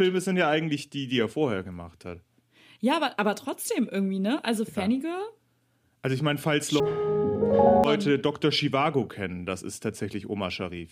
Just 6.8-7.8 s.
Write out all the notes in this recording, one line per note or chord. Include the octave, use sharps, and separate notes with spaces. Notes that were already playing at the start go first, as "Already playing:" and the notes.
Already playing: D#3 G#4
D#3
G#3
G#2
G#4
G#3 A#4
C#5
D#2 G#5
F#5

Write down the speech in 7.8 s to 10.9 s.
Leute Dr. Chivago kennen, das ist tatsächlich Omar Sharif.